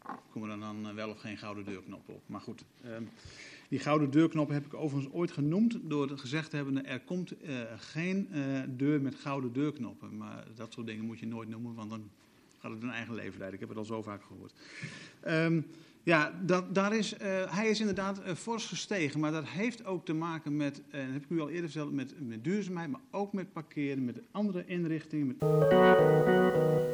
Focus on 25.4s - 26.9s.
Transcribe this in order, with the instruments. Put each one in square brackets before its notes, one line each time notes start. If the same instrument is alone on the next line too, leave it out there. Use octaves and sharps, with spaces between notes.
[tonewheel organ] D#3 [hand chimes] A4
[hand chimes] C#5
[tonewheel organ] F#3 B3 F#4
[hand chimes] A4
[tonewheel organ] D#3 [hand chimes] B4
[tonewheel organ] F#3 B3 F#4
[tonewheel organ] D#3 [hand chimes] B4